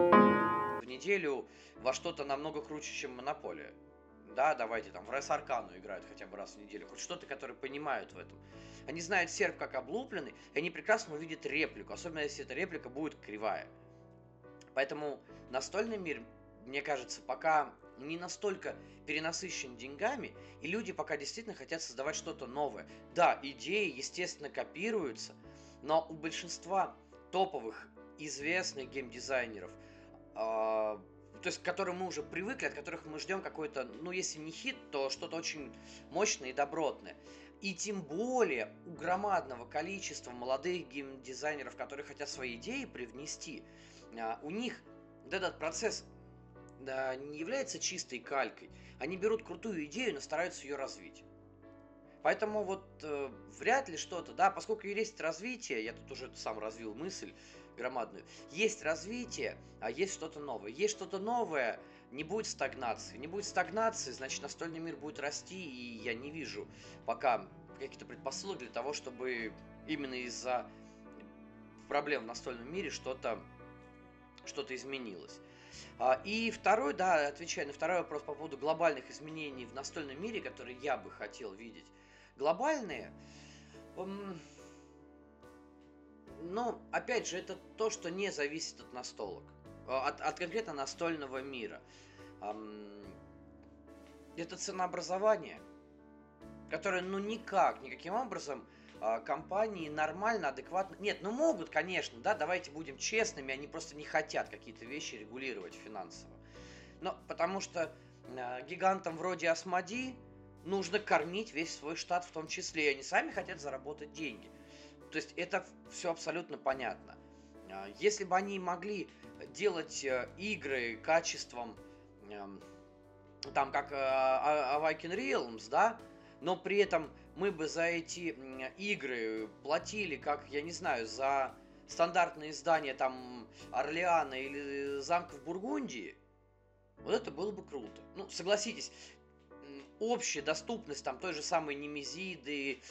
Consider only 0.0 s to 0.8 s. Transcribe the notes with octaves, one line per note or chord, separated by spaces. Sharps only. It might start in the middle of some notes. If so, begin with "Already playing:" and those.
Already playing: F3
G#3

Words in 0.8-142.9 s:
в неделю во что-то намного круче, чем Монополия. Да, давайте там в Рес Аркану играют хотя бы раз в неделю. Хоть что-то, которые понимают в этом. Они знают серп как облупленный, и они прекрасно увидят реплику, особенно если эта реплика будет кривая. Поэтому настольный мир, мне кажется, пока не настолько перенасыщен деньгами, и люди пока действительно хотят создавать что-то новое. Да, идеи, естественно, копируются, но у большинства топовых известных геймдизайнеров, э, то есть к которым мы уже привыкли, от которых мы ждем какой-то, ну если не хит, то что-то очень мощное и добротное. И тем более у громадного количества молодых геймдизайнеров, которые хотят свои идеи привнести, а, у них этот процесс не является чистой калькой. Они берут крутую идею, но стараются ее развить. Поэтому вот э, вряд ли что-то, да, поскольку есть развитие, я тут уже сам развил мысль громадную, есть развитие, а есть что-то новое. Есть что-то новое, не будет стагнации. Не будет стагнации, значит настольный мир будет расти, и я не вижу пока каких-то предпосылок для того, чтобы именно из-за проблем в настольном мире что-то что-то изменилось. А, и второй, да, отвечая на второй вопрос по поводу глобальных изменений в настольном мире, которые я бы хотел видеть. Глобальные, ну, опять же, это то, что не зависит от настолок, а, от, от конкретно настольного мира. Это ценообразование, которое, ну, никак, никаким образом а, компании нормально, адекватно... Нет, ну могут, конечно, да, давайте будем честными, они просто не хотят какие-то вещи регулировать финансово. Но потому что э, гигантам вроде Асмоди нужно кормить весь свой штат в том числе, и они сами хотят заработать деньги. То есть это все абсолютно понятно. Если бы они могли делать э, игры качеством, э, там как э, Viking Realms, да, но при этом мы бы за эти игры платили, как, я не знаю, за стандартные издания там Орлеана или Замка в Бургундии, вот это было бы круто. Ну, согласитесь, общая доступность там той же самой Немезиды,